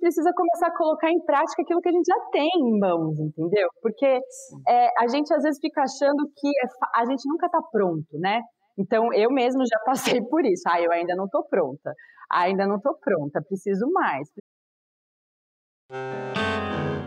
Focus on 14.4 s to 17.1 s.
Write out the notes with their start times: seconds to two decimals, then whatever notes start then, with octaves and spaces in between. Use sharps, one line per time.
15.92 C3
16.11 G#3 B3 D4
16.36 F#2 G#3 A3 C4 G#5
16.56 G#5
16.70 E2 D3 A#3 C#4
16.86 C5 C6